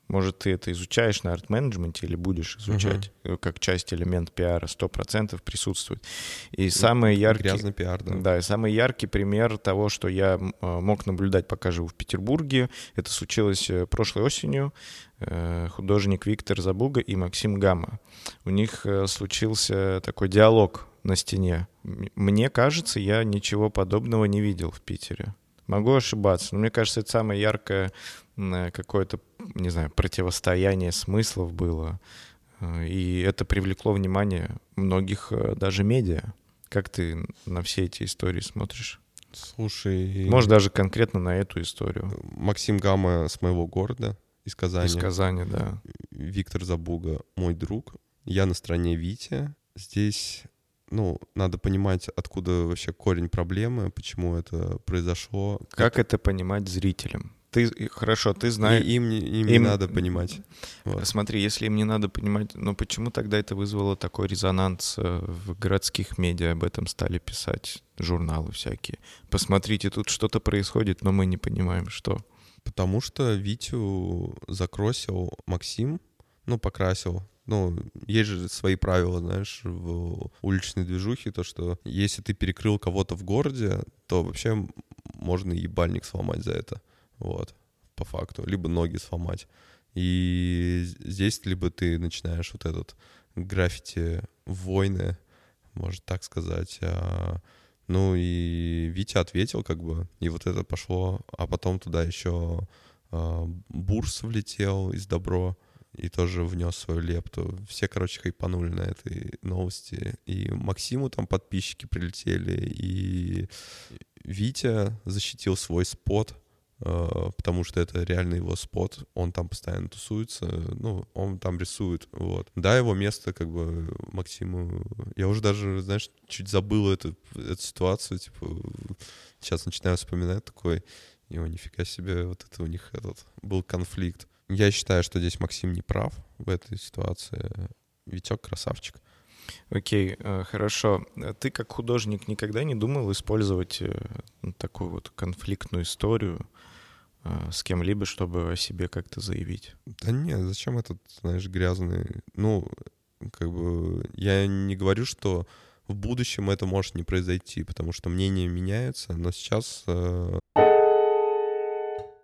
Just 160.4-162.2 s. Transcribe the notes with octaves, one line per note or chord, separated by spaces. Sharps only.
G#4 A4 D#5 F#5 A5